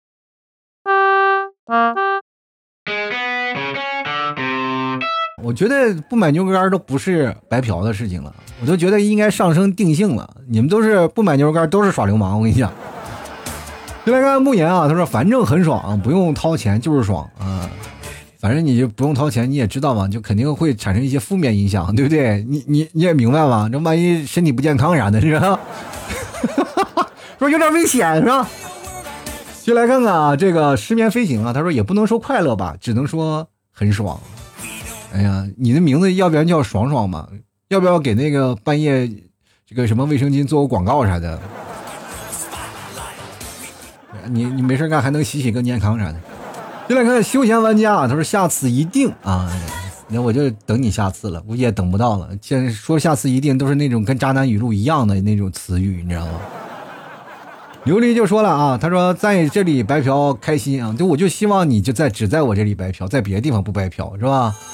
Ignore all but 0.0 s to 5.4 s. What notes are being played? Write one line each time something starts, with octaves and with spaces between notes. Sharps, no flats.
G4
A#3
G4
G#3
B3
C#3
C#4
D3
C3
E5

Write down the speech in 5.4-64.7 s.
我觉得不买牛肉干都不是白嫖的事情了，我都觉得应该上升定性了。你们都是不买牛肉干都是耍流氓，我跟你讲。就来看慕言啊，他说反正很爽，不用掏钱就是爽啊。反正你就不用掏钱，你也知道嘛，就肯定会产生一些负面影响，对不对？你你你也明白吧？这万一身体不健康啥的，是吧？说有点危险，是吧？就来看看啊，这个失眠飞行啊，他说也不能说快乐吧，只能说很爽。哎呀，你的名字要不然叫爽爽嘛？要不要给那个半夜这个什么卫生巾做个广告啥的？你你没事干还能洗洗更健康啥的？就来看休闲玩家，他说下次一定啊，那我就等你下次了，估计也等不到了。现在说下次一定都是那种跟渣男语录一样的那种词语，你知道吗？琉璃就说了啊，他说在这里白嫖开心啊，就我就希望你就在只在我这里白嫖，在别的地方不白嫖是吧？